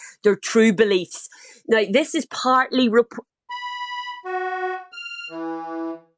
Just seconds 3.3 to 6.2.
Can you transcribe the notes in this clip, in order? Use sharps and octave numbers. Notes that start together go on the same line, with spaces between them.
B5
F#4
F6
E3